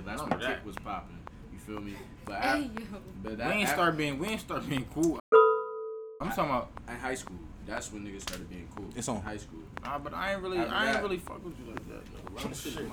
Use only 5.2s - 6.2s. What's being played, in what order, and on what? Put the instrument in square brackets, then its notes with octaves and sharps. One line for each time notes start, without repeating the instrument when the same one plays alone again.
[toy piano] A4 B4 B5 D#6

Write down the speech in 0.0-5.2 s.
That's when that. Kick was popping. You feel me? But I, yo. but that, Wayne I- start being Wayne start being cool.